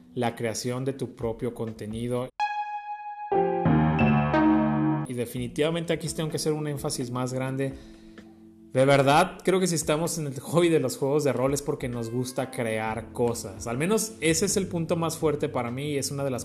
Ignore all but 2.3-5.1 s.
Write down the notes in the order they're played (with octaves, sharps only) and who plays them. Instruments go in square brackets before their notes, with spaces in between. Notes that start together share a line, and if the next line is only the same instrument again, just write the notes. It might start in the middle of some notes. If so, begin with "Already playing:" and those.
[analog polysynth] G#5
[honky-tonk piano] F3 G4
D#2 D#3
D2 E7
[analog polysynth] D#4